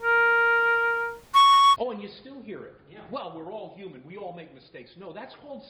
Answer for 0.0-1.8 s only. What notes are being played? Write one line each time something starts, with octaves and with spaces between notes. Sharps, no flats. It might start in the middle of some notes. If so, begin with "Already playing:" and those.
A#4
C#6